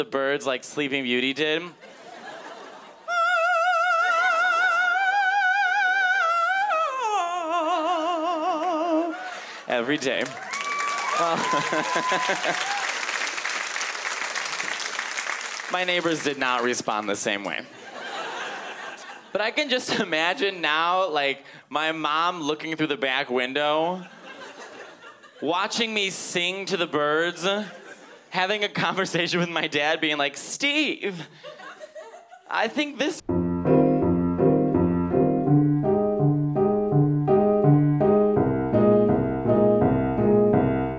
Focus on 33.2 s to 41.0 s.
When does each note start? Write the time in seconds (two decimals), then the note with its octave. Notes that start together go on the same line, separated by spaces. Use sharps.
33.29 F2
33.65 D#3 G3 C4 F4
34.02 F2
34.38 D#3 G3 C4 F4
34.74 F2
35.10 D#3 G3 C4 F4
35.47 D3
35.83 G#3 D#4 G4
36.19 D3
36.55 G#3 D#4 G4
36.92 D3
37.28 G#3 D#4 G4
37.64 D3
38.00 G#3 D#4 G4
38.36 C2
38.72 A#2 G#3 D#4
39.09 C2
39.45 A#2 G#3 D#4
39.81 C2
40.17 A#2 G#3 D#4
40.53 C2